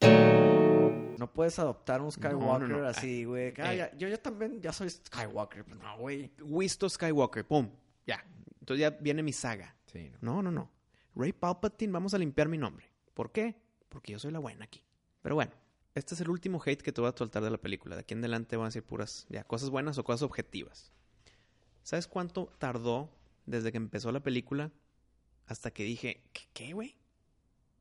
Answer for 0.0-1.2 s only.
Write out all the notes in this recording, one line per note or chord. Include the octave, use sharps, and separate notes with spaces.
A#2 D#3 F#3 A3